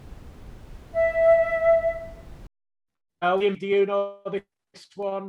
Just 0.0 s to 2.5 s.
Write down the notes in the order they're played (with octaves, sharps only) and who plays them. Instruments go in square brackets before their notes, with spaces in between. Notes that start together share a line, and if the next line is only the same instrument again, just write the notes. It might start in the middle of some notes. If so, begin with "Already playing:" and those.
[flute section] E5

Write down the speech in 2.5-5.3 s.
Uh, Liam, do you know this one?